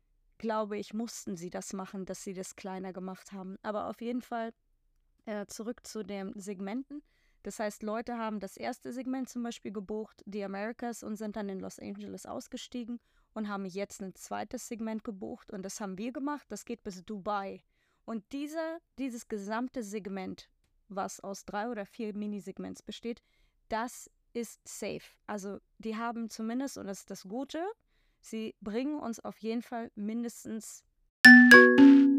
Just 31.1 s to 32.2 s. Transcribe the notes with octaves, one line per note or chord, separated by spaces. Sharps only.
B3 A6
F#4 B4 G#6
C#4